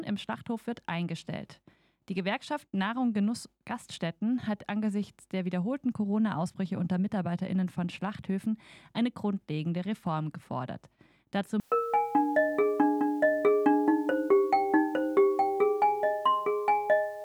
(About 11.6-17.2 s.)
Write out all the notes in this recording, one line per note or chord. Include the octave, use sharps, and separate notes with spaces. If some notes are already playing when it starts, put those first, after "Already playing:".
A#4
G#5
D4
D#5
G#4
D4
D4
D#5
G#4
D4
D#4
C5
G4
G5
D#4
C5
G4
G5
G#4
G#5
D#5
C6
G#4
G#5
D#5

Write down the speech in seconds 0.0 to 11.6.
im Schlachthof wird eingestellt. Die Gewerkschaft Nahrung Genuss Gaststätten hat angesichts der wiederholten Corona-Ausbrüche unter MitarbeiterInnen von Schlachthöfen eine grundlegende Reform gefordert. Dazu